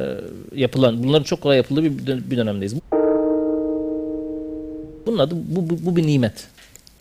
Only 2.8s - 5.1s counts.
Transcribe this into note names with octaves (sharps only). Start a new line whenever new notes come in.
D#4 E4 A4 A#4 D#5 G5